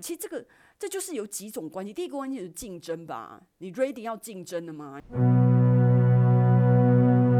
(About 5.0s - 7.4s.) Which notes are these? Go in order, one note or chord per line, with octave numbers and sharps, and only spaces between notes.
B2 F#3 B3